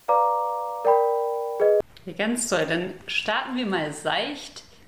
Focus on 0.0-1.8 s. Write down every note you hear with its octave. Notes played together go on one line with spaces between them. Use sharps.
B4 D5 F5 A#5 D6
A#4 D5 G5 B5
G#4 B4 D#5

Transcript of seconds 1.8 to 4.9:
Ja, ganz toll. Dann starten wir mal seicht.